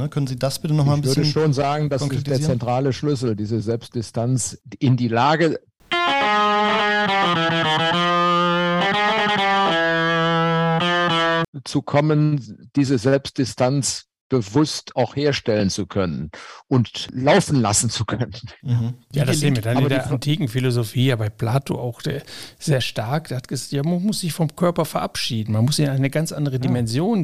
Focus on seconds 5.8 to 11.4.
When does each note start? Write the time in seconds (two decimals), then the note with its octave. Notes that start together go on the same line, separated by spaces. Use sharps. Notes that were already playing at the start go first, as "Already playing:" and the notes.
5.93 F4
6.08 C#4
6.21 G#3
6.68 A3
6.79 G#3
7.08 G3
7.22 F3
7.36 E3
7.51 E3
7.65 D#3
7.79 E3
7.93 F3
8.80 G3
8.94 G#3
9.08 A3
9.18 G#3
9.28 G#3
9.38 G3
9.66 E3
10.81 F3
11.10 E3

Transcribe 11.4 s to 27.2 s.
zu kommen, diese Selbstdistanz bewusst auch herstellen zu können und laufen lassen zu können. Mhm. Ja, das sehen wir dann in der antiken Philosophie, ja bei Plato auch der, sehr stark. Der hat gesagt, ja, man muss sich vom Körper verabschieden. Man muss in eine ganz andere Dimension ja.